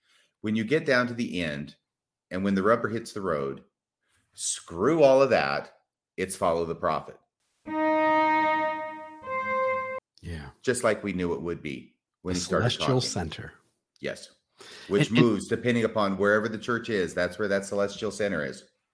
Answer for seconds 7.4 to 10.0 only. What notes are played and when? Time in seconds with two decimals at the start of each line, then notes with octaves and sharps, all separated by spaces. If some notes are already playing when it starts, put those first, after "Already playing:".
7.67 D#4
9.24 C5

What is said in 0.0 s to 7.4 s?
when you get down to the end, and when the rubber hits the road, Screw all of that. It's follow the prophet,